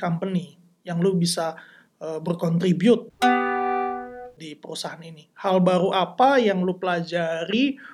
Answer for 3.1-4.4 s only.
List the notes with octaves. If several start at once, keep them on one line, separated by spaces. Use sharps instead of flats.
B3 G4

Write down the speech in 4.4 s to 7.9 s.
di perusahaan ini? Hal baru apa yang lu pelajari